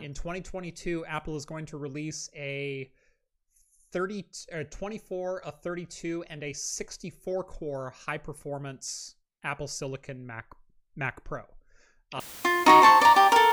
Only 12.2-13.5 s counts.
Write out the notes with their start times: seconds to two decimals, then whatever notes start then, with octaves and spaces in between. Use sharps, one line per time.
12.45 F4
12.66 D#4 F#4 A#5
12.82 C5 A5 C#6
13.01 D5 A#5
13.16 G4 A5
13.32 A4 A#4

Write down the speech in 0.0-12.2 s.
in 2022 Apple is going to release a 30 uh, 24 a 32 and a 64 core high performance apple silicon mac mac pro Oh.